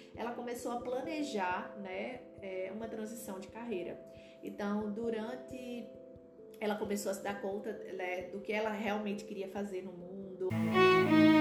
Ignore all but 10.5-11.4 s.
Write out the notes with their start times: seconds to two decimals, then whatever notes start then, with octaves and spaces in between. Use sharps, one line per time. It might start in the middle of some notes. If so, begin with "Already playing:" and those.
Already playing: A2 E3
10.75 F#4
11.08 D#4